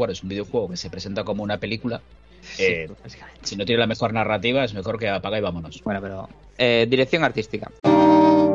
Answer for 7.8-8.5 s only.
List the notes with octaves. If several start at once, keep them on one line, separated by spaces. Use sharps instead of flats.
G2 D#3 G3 A#3 D4 D#4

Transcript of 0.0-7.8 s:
War es un videojuego que se presenta como una película, eh, si no tiene la mejor narrativa, es mejor que apaga y vámonos. Bueno, pero eh, dirección artística,